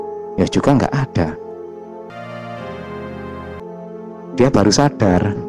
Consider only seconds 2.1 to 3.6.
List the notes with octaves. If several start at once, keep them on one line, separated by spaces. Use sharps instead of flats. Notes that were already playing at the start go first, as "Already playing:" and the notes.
Already playing: A#2 F3 A3 D5 D#5 F5
D5
E2 C3 F3 G#3 C5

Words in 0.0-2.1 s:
Ya juga nggak ada.